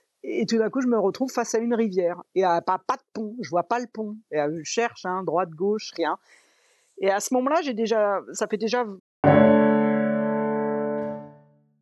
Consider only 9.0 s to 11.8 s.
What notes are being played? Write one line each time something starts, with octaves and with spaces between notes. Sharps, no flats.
D3 A3 C#5